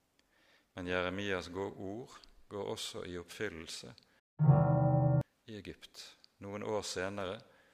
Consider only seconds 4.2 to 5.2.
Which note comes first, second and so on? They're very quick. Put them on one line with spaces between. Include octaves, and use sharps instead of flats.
D#3 C3 E2 G3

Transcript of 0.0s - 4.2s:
Men Jeremias ord går også i oppfyllelse